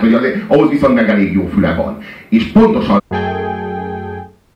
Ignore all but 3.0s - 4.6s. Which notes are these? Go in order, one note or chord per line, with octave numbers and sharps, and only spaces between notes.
F#2 A3 G#4 A4 G5 G#5